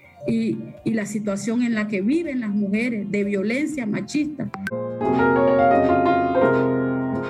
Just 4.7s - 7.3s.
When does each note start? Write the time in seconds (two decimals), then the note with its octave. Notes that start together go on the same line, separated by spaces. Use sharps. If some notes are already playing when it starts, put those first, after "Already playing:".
Already playing: A#2 F3 G#3 C5
5.01 F2 C3 F#3 A#3 G#4
5.13 G#4
5.19 A#4
5.36 C#5
5.48 C#5
5.59 F5
5.70 F2 C#3 F#3 D#5
5.89 F4
6.05 F4
6.35 C5
6.41 C3 F3 G#3 A#4
7.11 F3 G#3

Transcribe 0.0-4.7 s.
y, y, la situación en la que viven las mujeres de violencia machista